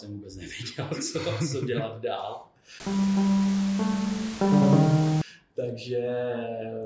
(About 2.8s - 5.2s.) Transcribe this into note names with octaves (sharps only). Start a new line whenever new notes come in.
G3
G3
A3
G3
D3
C#3
D#3